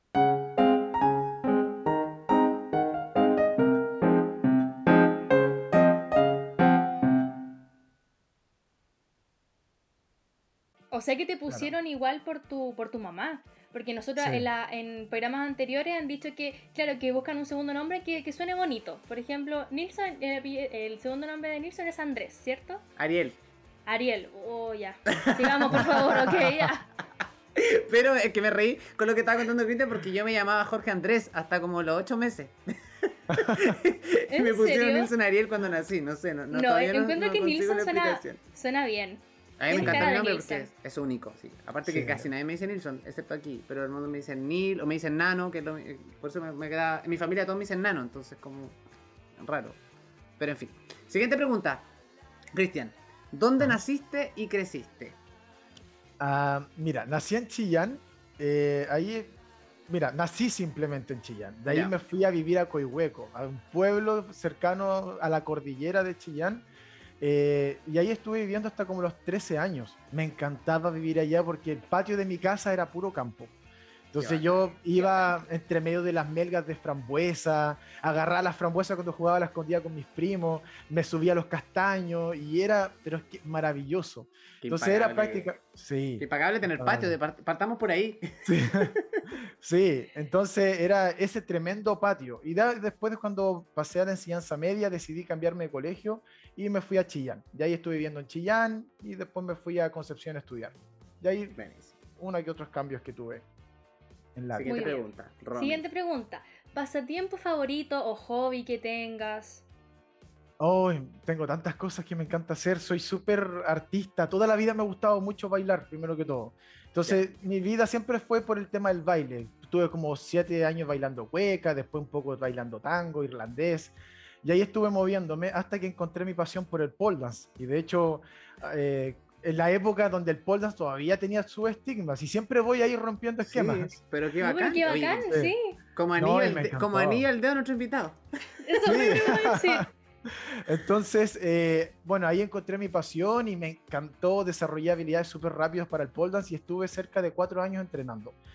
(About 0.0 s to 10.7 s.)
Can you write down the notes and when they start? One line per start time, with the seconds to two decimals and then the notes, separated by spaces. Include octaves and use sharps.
0.15 C#3 F#5
0.57 G#3 C4 F5
0.94 A#5
1.01 C#3 G#5
1.44 G#3 C4
1.86 D#3 A#5
2.29 G#3 C4 D#4 A#5
2.73 D#3 F#5
2.94 F5
3.15 G#3 C4 D#4 F5
3.37 D#5
3.58 C3 A#4
4.02 F3 G#3 C4 D#4
4.44 C3
4.87 F3 G#3 C4 D#4
5.30 C#3 C5
5.73 F3 C4 D#5
6.12 D#5
6.16 C#3 F5
6.59 F3 C4 F#5
7.03 C3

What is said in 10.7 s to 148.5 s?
O sea que te pusieron igual por tu, por tu mamá. Porque nosotros Sí. en, la, en programas anteriores han dicho que, claro, que buscan un segundo nombre que, que suene bonito. Por ejemplo, Nilsson, el, apelle- el segundo nombre de Nilsson es Andrés, ¿cierto? Ariel. Ariel. Oh, ya. Sigamos, por favor, ok, ya. Pero es que me reí con lo que estaba contando Cristian porque yo me llamaba Jorge Andrés hasta como los ocho meses. Y ¿En me pusieron serio? Nilson Ariel cuando nací, no sé, no, no, No, encuentro no que Nilsson suena, suena bien. A mí me encanta de nombre porque es, es único, sí. Aparte Sí. que casi nadie me dice Nilsson, excepto aquí, pero el mundo me dice Nil o me dicen Nano, que es lo- eh, por eso me, me queda... En mi familia todos me dicen Nano, entonces como raro. Pero en fin. Siguiente pregunta. Cristian, ¿dónde Ajá. naciste y creciste? Ah, mira, nací en Chillán, eh, ahí mira, nací simplemente en Chillán. De ahí me fui a vivir a Coihueco, a un pueblo cercano a la cordillera de Chillán. Eh, y ahí estuve viviendo hasta como los 13 años. Me encantaba vivir allá porque el patio de mi casa era puro campo. Entonces yo iba entre medio de las melgas de frambuesa, agarraba las frambuesas cuando jugaba a la escondida con mis primos, me subía a los castaños y era, pero es que maravilloso. Entonces era práctica, sí. Impagable tener patio, partamos por ahí. Sí. entonces era ese tremendo patio. Y después de cuando pasé a la enseñanza media decidí cambiarme de colegio y me fui a Chillán. Y ahí estuve viviendo en Chillán y después me fui a Concepción a estudiar. Y ahí uno que otros cambios que tuve. Siguiente pregunta. Siguiente pregunta. ¿Pasatiempo favorito o hobby que tengas? Oh, tengo tantas cosas que me encanta hacer. Soy súper artista. Toda la vida me ha gustado mucho bailar, primero que todo. Entonces, mi vida siempre fue por el tema del baile. Tuve como siete años bailando cueca, después un poco bailando tango, irlandés. Y ahí estuve moviéndome hasta que encontré mi pasión por el pole dance. Y de hecho, eh, en la época donde el pole dance todavía tenía su estigma. Y siempre voy a ir rompiendo esquemas. pero qué bacán. qué bacán, sí. Como anillo, el, como anillo el dedo a nuestro invitado. Eso sí. Entonces, eh, bueno, ahí encontré mi pasión y me encantó desarrollar habilidades súper rápidas para el pole dance y estuve cerca de cuatro años entrenando.